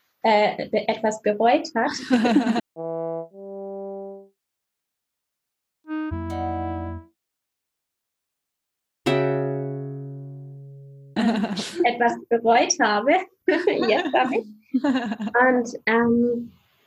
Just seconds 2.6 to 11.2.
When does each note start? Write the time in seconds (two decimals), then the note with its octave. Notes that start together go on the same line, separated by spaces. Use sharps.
2.77 E3
3.33 G3
5.87 D#4
6.11 F2 F#3 A#3 E4
6.30 G3 D#4 F#5
9.06 C#3 F#4 E5 G5